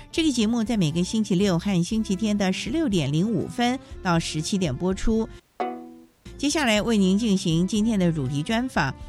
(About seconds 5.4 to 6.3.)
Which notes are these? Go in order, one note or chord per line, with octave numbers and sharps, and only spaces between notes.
E3 B3 F#4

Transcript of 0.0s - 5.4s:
这个节目在每个星期六和星期天的十六点零五分到十七点播出。